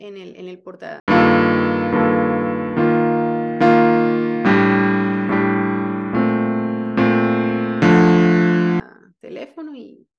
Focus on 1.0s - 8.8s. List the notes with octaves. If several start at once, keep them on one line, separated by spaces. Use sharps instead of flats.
G2 D#3 A#3 F4 A4
G2 D#3 A#3 F4 A4
D#3 A#3 F4
D#3 A#3 F4
A2 G3 D4 G4
A2 G3 D4 G4
A#2 A3 C4
A#2 A3 C4
D3 F3 A3